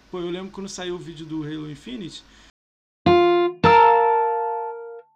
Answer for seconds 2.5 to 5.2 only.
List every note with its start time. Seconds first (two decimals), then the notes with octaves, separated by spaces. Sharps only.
3.06 F4
3.64 A#4 F5 A5 E6